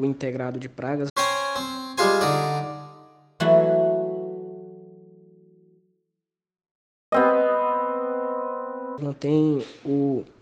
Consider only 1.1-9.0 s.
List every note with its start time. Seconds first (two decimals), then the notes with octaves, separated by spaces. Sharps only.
1.17 C#4 C5 G5 G#5 A#5
1.56 C4
1.98 G3 G#3 F4 C5 G#5
2.21 D3 D#4 D5
3.40 E3 F#3 A3 E4 F#4
7.12 B3 C4 D#5